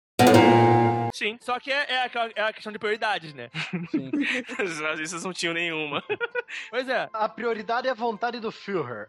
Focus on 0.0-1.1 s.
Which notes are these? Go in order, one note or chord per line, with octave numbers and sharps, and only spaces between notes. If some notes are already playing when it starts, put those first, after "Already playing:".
B2
A2
A#2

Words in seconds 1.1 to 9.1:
Sim, Só que é, é, aquela, é a questão de prioridades, né? Sim. os nazistas não tinham nenhuma. Pois é. A prioridade é a vontade do Führer.